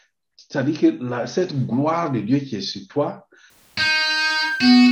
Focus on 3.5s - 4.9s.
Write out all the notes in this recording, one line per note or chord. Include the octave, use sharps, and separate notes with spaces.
D#4 G6
B3 F#4